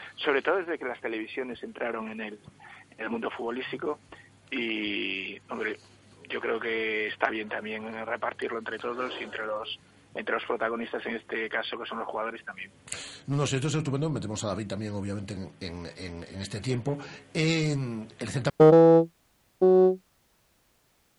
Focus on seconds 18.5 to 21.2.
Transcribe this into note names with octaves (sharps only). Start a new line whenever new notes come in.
D#3
E3
F#3